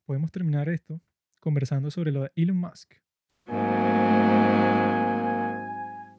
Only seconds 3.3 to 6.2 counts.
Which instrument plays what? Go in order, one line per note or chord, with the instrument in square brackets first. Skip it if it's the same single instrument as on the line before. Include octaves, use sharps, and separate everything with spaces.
[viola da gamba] G#2 F#3 C4 [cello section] A3 [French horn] A#3 [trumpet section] G#5